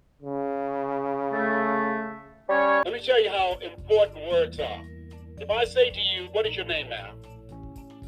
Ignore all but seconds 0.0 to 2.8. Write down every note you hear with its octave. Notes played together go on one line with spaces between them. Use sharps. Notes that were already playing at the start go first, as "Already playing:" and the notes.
C#3
A3
G3 C#4 C#5